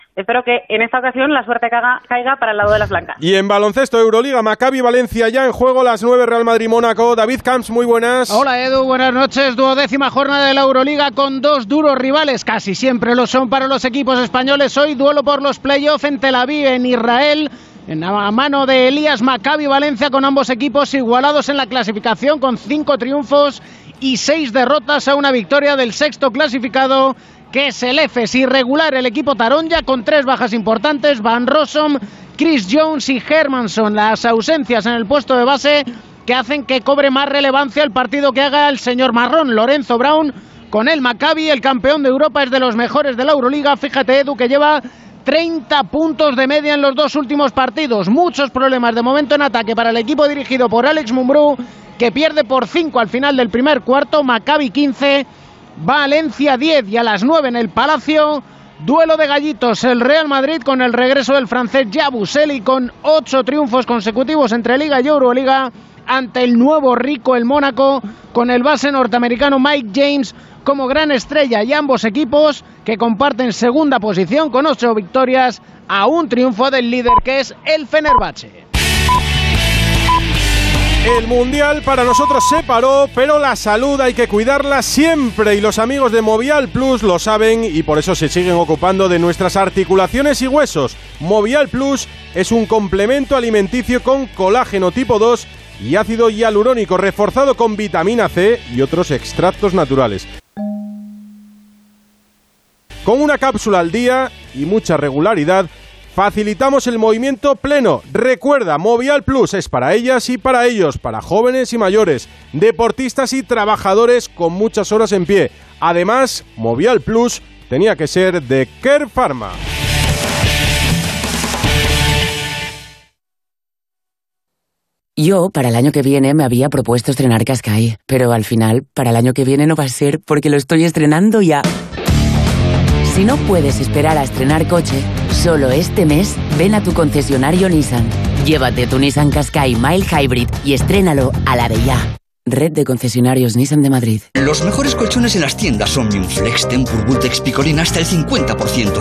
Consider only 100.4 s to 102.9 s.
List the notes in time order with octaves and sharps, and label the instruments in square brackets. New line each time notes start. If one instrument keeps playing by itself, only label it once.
[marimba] G#3 D#5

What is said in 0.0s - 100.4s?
Espero que en esta ocasión la suerte caiga, caiga para el lado de las blancas. Y en baloncesto Euroliga, Maccabi Valencia ya en juego, las 9 Real Madrid-Mónaco. David Camps, muy buenas. Hola Edu, buenas noches. Duodécima jornada de la Euroliga con dos duros rivales, casi siempre lo son para los equipos españoles. Hoy duelo por los playoffs en Tel Aviv, en Israel. En a mano de Elías Maccabi Valencia con ambos equipos igualados en la clasificación con cinco triunfos y seis derrotas a una victoria del sexto clasificado que es el EFES irregular el equipo Taronja con tres bajas importantes Van Rossum, Chris Jones y Hermanson las ausencias en el puesto de base que hacen que cobre más relevancia el partido que haga el señor Marrón Lorenzo Brown con el Maccabi el campeón de Europa es de los mejores de la Euroliga fíjate Edu que lleva 30 puntos de media en los dos últimos partidos. Muchos problemas de momento en ataque para el equipo dirigido por Alex Mumbrú, que pierde por 5 al final del primer cuarto. Maccabi 15, Valencia 10 y a las 9 en el Palacio. Duelo de gallitos, el Real Madrid con el regreso del francés Yabuseli con 8 triunfos consecutivos entre Liga y Euroliga. ante el nuevo rico, el Mónaco, con el base norteamericano Mike James como gran estrella y ambos equipos que comparten segunda posición con ocho victorias a un triunfo del líder que es el Fenerbahce. El Mundial para nosotros se paró, pero la salud hay que cuidarla siempre y los amigos de Movial Plus lo saben y por eso se siguen ocupando de nuestras articulaciones y huesos. Movial Plus es un complemento alimenticio con colágeno tipo 2 y ácido hialurónico reforzado con vitamina C y otros extractos naturales.